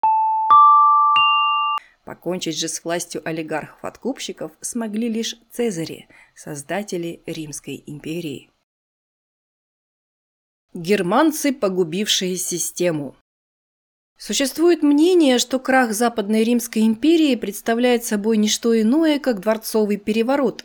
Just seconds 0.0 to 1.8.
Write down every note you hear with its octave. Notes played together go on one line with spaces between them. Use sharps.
A5
D6
F7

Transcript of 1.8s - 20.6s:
Покончить же с властью олигархов-откупщиков смогли лишь Цезари, создатели Римской империи. Германцы, погубившие систему. Существует мнение, что крах Западной Римской империи представляет собой не что иное, как дворцовый переворот,